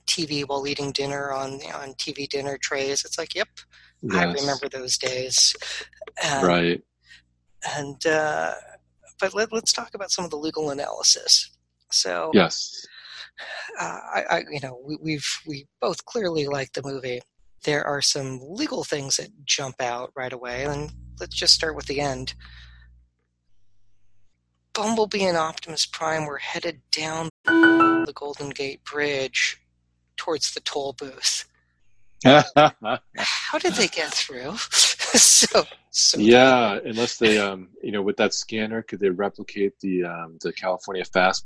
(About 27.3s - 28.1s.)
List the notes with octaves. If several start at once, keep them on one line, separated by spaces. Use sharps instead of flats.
E4 F#6
F#6
E6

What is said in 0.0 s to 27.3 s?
tv while eating dinner on on tv dinner trays it's like yep yes. i remember those days. And, right. and uh, but let, us talk about some of the legal analysis. So yes uh, I, I, you know we, we've we both clearly like the movie there are some legal things that jump out right away and let's just start with the end. Bumblebee and Optimus Prime were headed down